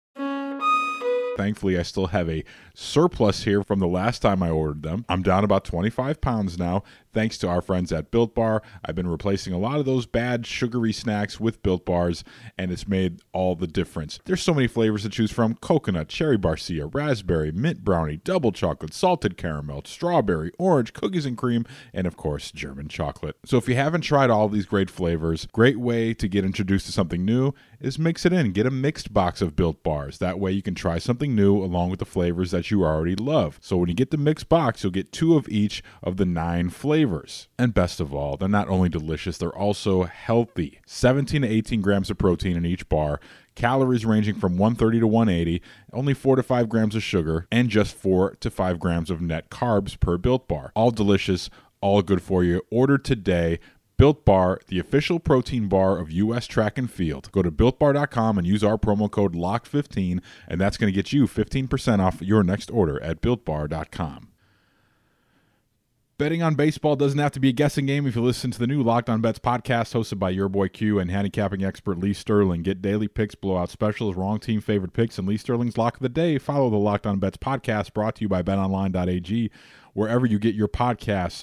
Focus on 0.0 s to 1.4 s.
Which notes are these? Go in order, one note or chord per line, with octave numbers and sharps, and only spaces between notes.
C#4
D#6
B4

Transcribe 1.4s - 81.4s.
Thankfully, I still have a surplus here from the last time I ordered them. I'm down about 25 pounds now, thanks to our friends at Built Bar. I've been replacing a lot of those bad sugary snacks with Built Bars, and it's made all the difference. There's so many flavors to choose from coconut, cherry barcia, raspberry, mint brownie, double chocolate, salted caramel, strawberry, orange, cookies and cream, and of course, German chocolate. So if you haven't tried all these great flavors, great way to get introduced to something new is mix it in. Get a mixed box of built bars. That way you can try something new along with the flavors that you already love. So when you get the mixed box, you'll get two of each of the nine flavors. And best of all, they're not only delicious, they're also healthy. 17 to 18 grams of protein in each bar. Calories ranging from 130 to 180, only 4 to 5 grams of sugar, and just 4 to 5 grams of net carbs per built bar. All delicious, all good for you. Order today. Built Bar, the official protein bar of U.S. track and field. Go to builtbar.com and use our promo code LOCKED15, and that's going to get you 15% off your next order at builtbar.com. Betting on baseball doesn't have to be a guessing game if you listen to the new Locked On Bets podcast hosted by your boy Q and handicapping expert Lee Sterling. Get daily picks, blowout specials, wrong team favorite picks, and Lee Sterling's lock of the day. Follow the Locked On Bets podcast brought to you by betonline.ag wherever you get your podcasts.